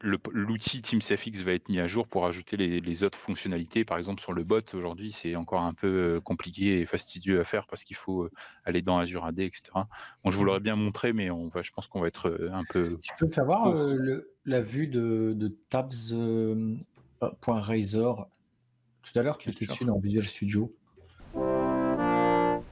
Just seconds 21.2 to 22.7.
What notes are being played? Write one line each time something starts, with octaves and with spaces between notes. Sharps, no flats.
C3 G3 C4 E4
A#2 F3 A#3 D4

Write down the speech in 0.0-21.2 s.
l'outil TeamsFX va être mis à jour pour ajouter les, les autres fonctionnalités. Par exemple, sur le bot, aujourd'hui, c'est encore un peu euh, compliqué et fastidieux à faire parce qu'il faut euh, aller dans Azure AD, etc. Bon, je vous l'aurais bien montré, mais on va, je pense qu'on va être euh, un peu... Tu peux me faire voir euh, le- la vue de, de tabs euh, euh, point Razor? Tout à l'heure, tu étais dessus dans Visual Studio.